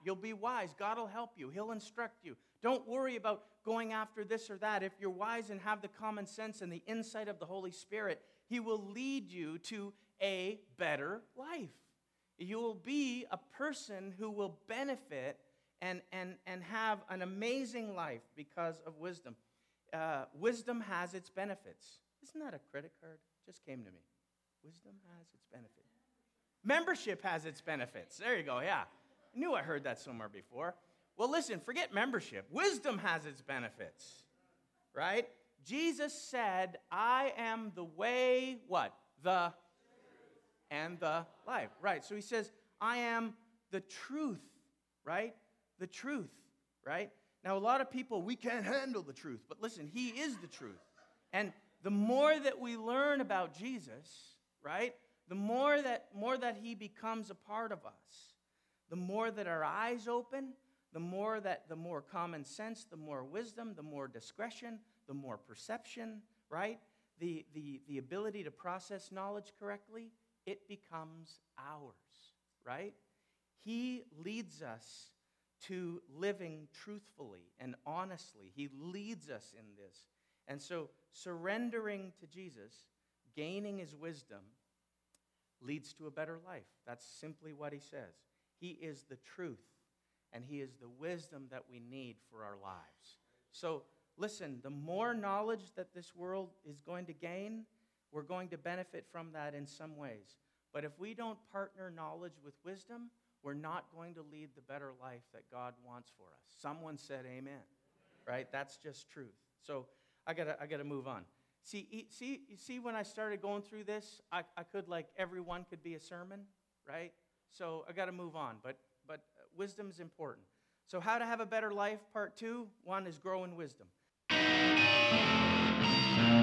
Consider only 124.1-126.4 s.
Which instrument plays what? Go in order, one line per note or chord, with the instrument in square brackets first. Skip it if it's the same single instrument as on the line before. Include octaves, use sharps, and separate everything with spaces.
[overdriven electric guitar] B3 D#4
D5 G#5
A3 C4
C2 A#5
A#2